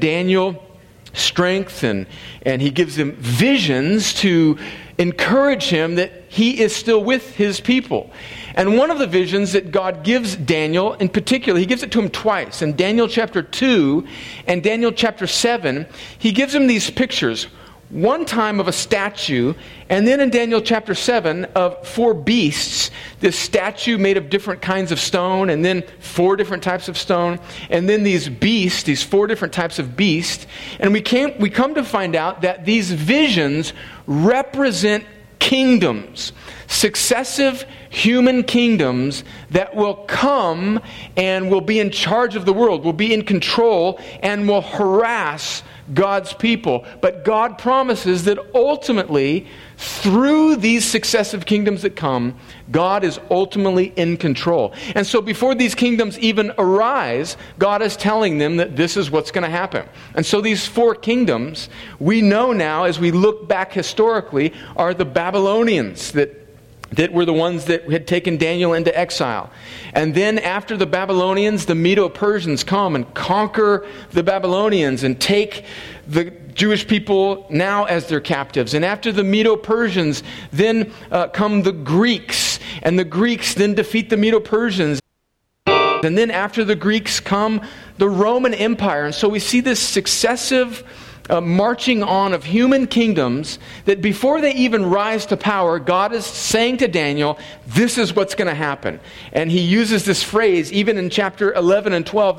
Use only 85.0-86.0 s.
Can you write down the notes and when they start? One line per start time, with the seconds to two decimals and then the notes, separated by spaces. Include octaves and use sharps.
85.67 D3 D#3 G4 E5 D6